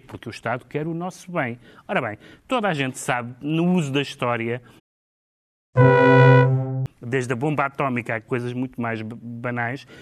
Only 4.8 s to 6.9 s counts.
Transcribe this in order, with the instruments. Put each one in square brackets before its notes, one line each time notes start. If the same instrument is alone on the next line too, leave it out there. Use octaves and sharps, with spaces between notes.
[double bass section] C3 [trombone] B4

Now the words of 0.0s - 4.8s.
Porque o Estado quer o nosso bem. Ora bem, toda a gente sabe, no uso da história,